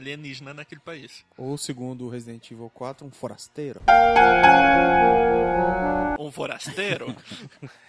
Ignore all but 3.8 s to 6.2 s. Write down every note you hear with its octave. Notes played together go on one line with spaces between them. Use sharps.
A#3 F5 G5
F3 F#5 G#5
C#4 F#5 G#5
F3
A#3
F3
F#3
D4